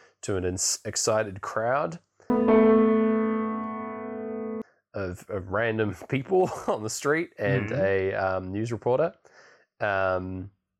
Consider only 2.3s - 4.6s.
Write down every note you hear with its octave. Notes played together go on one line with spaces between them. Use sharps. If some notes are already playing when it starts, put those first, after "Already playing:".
Already playing: A3 B3
A3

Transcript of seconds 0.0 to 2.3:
to an ins- excited crowd